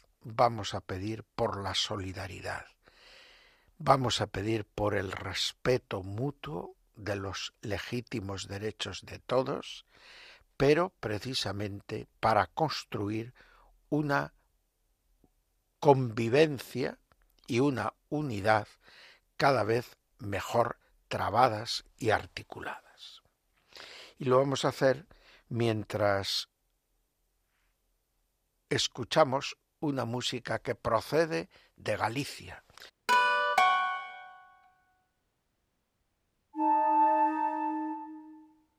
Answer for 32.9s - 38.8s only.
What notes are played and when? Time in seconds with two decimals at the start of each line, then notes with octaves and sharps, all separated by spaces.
33.09 B4 D5
33.58 F#5 G5 C#6
36.55 D#4 A5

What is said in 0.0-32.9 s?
vamos a pedir por la solidaridad, vamos a pedir por el respeto mutuo de los legítimos derechos de todos, pero precisamente para construir una convivencia y una unidad cada vez mejor trabadas y articuladas. Y lo vamos a hacer mientras escuchamos una música que procede de Galicia,